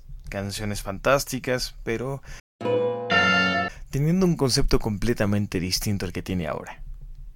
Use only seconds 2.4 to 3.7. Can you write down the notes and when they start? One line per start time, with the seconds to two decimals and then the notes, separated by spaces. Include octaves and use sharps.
2.61 A#2 B4
3.11 F#2 A4 F5